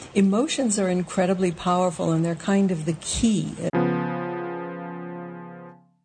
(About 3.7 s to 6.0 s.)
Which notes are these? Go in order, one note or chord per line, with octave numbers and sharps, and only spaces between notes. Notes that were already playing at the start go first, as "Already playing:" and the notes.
C#3 F3 B3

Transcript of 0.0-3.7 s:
emotions are incredibly powerful and they're kind of the key,